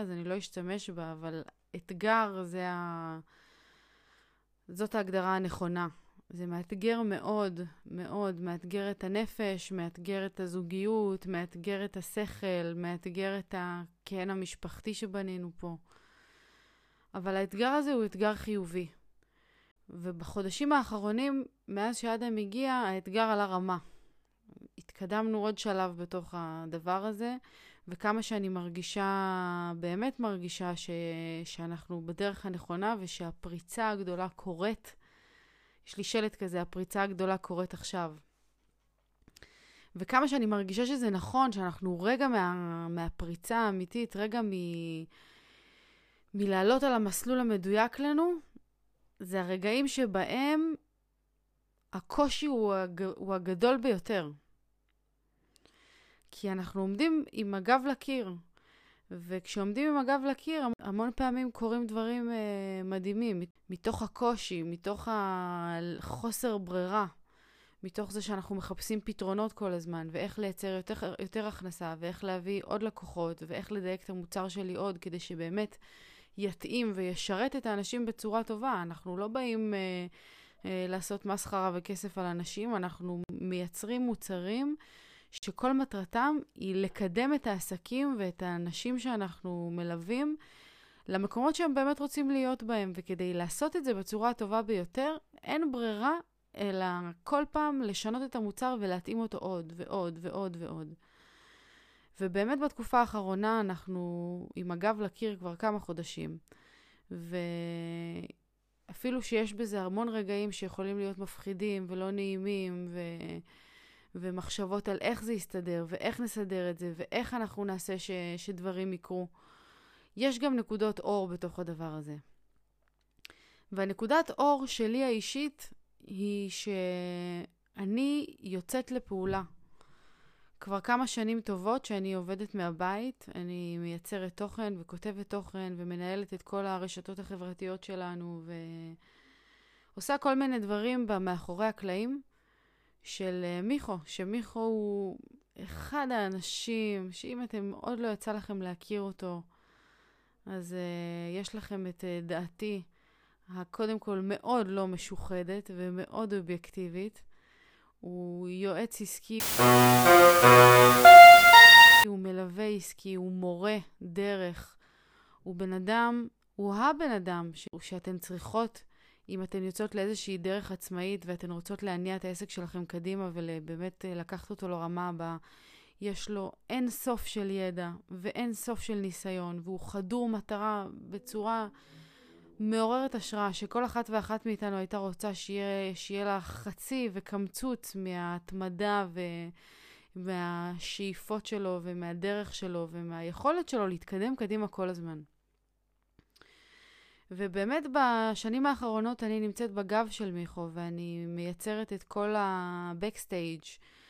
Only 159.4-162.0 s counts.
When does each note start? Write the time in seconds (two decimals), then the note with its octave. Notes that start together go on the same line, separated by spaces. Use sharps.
159.59 B2
160.05 F3
160.43 B2
161.05 F5
161.54 A#5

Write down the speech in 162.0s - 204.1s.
הוא מלווה עסקי, הוא מורה דרך. הוא בן אדם, הוא הבן אדם ש- שאתן צריכות אם אתן יוצאות לאיזושהי דרך עצמאית ואתן רוצות להניע את העסק שלכם קדימה ובאמת אה, לקחת אותו לרמה הבאה, יש לו אין סוף של ידע ואין סוף של ניסיון, והוא חדור מטרה בצורה מעוררת השראה, שכל אחת ואחת מאיתנו הייתה רוצה שיהיה, שיהיה לה חצי וקמצוץ מההתמדה ו... מהשאיפות שלו ומהדרך שלו ומהיכולת שלו להתקדם קדימה כל הזמן. ובאמת בשנים האחרונות אני נמצאת בגב של מיכו, ואני מייצרת את כל ה-Backstage.